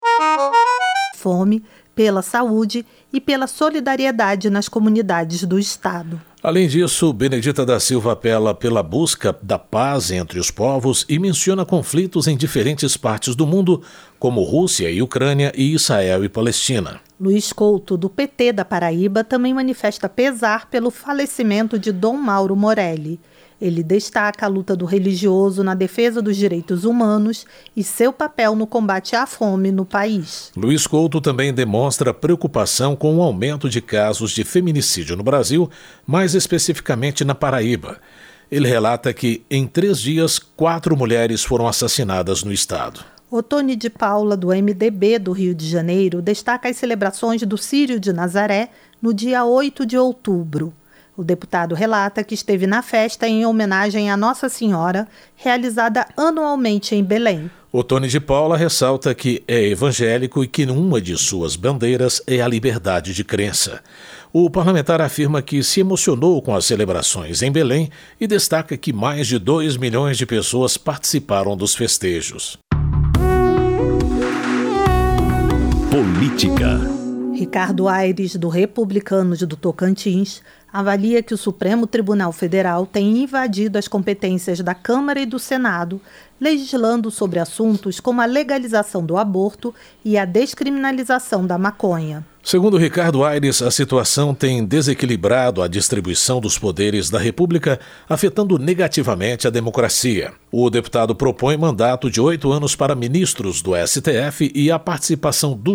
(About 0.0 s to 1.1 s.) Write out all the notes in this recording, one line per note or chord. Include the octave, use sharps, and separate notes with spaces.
A#4
D#4
C#4
A#4
B4
F#5
G5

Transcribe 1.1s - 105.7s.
fome, pela saúde e pela solidariedade nas comunidades do Estado. Além disso, Benedita da Silva apela pela busca da paz entre os povos e menciona conflitos em diferentes partes do mundo, como Rússia e Ucrânia e Israel e Palestina. Luiz Couto, do PT da Paraíba, também manifesta pesar pelo falecimento de Dom Mauro Morelli. Ele destaca a luta do religioso na defesa dos direitos humanos e seu papel no combate à fome no país. Luiz Couto também demonstra preocupação com o aumento de casos de feminicídio no Brasil, mais especificamente na Paraíba. Ele relata que, em três dias, quatro mulheres foram assassinadas no estado. Otone de Paula, do MDB do Rio de Janeiro, destaca as celebrações do Círio de Nazaré no dia 8 de outubro. O deputado relata que esteve na festa em homenagem à Nossa Senhora, realizada anualmente em Belém. O Tony de Paula ressalta que é evangélico e que uma de suas bandeiras é a liberdade de crença. O parlamentar afirma que se emocionou com as celebrações em Belém e destaca que mais de 2 milhões de pessoas participaram dos festejos. Política. Ricardo Aires, do Republicanos do Tocantins, avalia que o Supremo Tribunal Federal tem invadido as competências da Câmara e do Senado, legislando sobre assuntos como a legalização do aborto e a descriminalização da maconha. Segundo Ricardo Aires, a situação tem desequilibrado a distribuição dos poderes da República, afetando negativamente a democracia. O deputado propõe mandato de oito anos para ministros do STF e a participação do